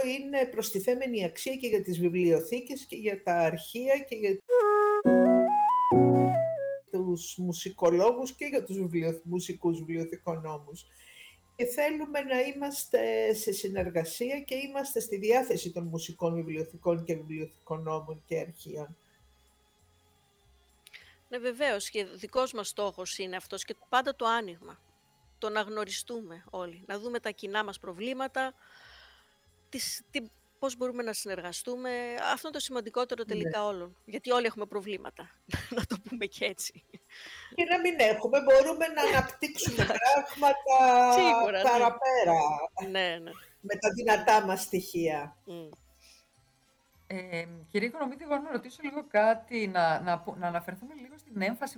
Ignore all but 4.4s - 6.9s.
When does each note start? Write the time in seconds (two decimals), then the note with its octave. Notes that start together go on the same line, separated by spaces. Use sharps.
4.50 B4
4.61 G#4
5.04 F#3 B3 F#4 C#5
5.26 E5
5.48 G#5
5.69 B5
5.91 B2 F#3 C#4 F#5
6.13 F#5
6.35 E5
6.57 C#5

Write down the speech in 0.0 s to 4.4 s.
είναι προστιθέμενη αξία και για τις βιβλιοθήκες και για τα αρχεία και για